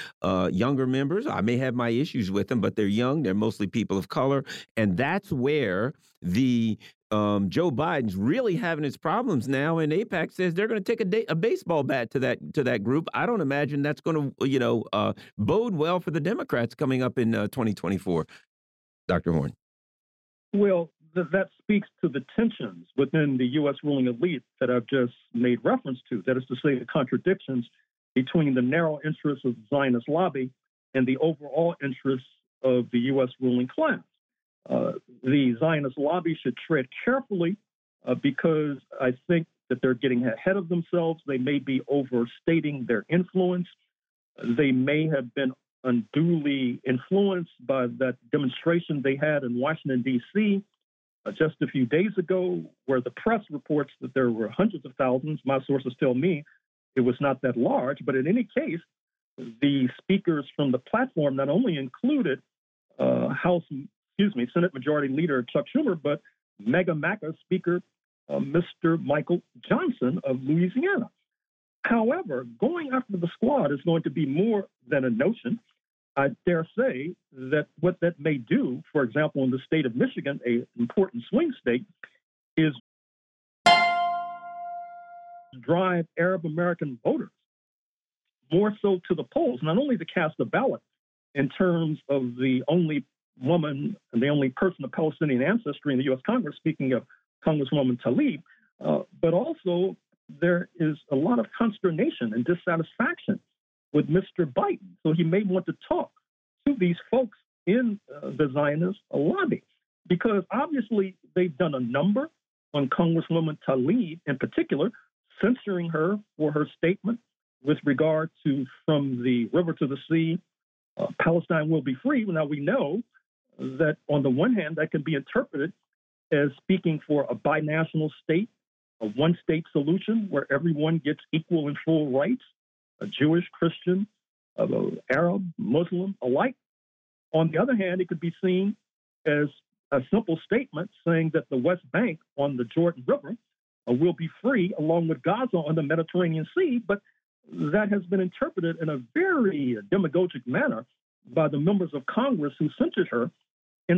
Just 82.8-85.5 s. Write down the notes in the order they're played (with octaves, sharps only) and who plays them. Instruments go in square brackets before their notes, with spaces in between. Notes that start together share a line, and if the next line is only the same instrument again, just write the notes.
[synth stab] F5 [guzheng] C6